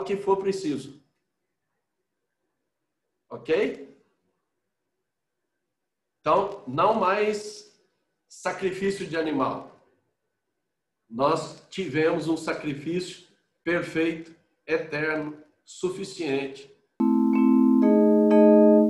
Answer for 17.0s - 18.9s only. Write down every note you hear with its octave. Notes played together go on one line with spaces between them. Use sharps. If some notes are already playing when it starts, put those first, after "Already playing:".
Already playing: A3 C4 E4
A3 C4 E4
A3 D#4 G#4 D#5
A3 D#4 G#4 D#5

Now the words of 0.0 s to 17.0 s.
que for preciso. Ok? Então, não mais sacrifício de animal. Nós tivemos um sacrifício perfeito, eterno, suficiente